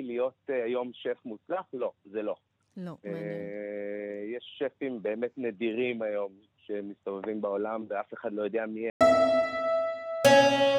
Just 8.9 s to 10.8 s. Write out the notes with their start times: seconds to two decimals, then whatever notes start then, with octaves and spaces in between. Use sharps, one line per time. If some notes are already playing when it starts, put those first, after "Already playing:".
9.01 E5
10.25 C#4